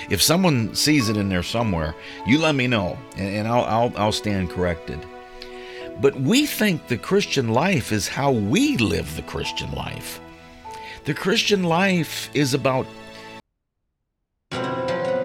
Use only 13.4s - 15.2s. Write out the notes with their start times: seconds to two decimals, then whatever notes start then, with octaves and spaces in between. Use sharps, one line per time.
14.51 F2 B2 B3 C4
14.64 E4
14.88 F3 F#3
15.05 B3 B4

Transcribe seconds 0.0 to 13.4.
If someone sees it in there somewhere, you let me know, and, I'll, I'll I'll stand corrected. But we think the Christian life is how we live the Christian life. The Christian life is about.